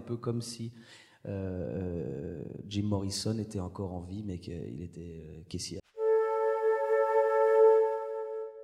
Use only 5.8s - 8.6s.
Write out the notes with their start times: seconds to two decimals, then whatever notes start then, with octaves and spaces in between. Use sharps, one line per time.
5.96 A4 C#5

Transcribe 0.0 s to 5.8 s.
peu comme si euh, euh, Jim Morrison était encore en vie, mais qu'il était euh, caissier